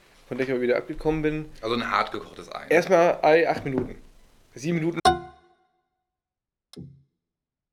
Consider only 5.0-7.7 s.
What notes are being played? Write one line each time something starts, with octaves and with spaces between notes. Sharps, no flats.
F4 F#5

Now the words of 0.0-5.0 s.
von der ich aber wieder abgekommen bin. Also ein hart gekochtes Ei. Erstmal Ei 8 Minuten. 7 Minuten.